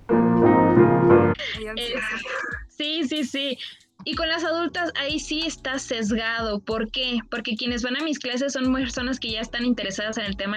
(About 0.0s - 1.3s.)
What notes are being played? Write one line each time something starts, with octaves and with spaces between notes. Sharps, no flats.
A#2 F3 A#3
G#2 F3 C4 D#4
C#3 F3 A#3 F4
G2 F3 A#3 F4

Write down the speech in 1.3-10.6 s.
Eh, sí, sí, sí. Y con las adultas ahí sí está sesgado. ¿Por qué? Porque quienes van a mis clases son personas que ya están interesadas en el tema